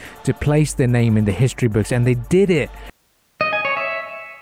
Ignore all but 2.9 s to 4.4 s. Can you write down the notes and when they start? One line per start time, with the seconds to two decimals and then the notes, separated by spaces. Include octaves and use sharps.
3.41 D#5
3.53 G#5
3.65 C#5
3.77 E5